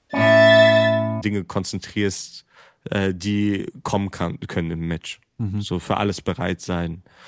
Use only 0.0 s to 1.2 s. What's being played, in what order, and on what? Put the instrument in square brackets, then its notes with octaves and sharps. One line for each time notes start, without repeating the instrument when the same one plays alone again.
[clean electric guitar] A2 C#4 [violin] E5 A6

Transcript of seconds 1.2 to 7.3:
Dinge konzentrierst, äh, die kommen kann, können im Match. Mhm. So für alles bereit sein,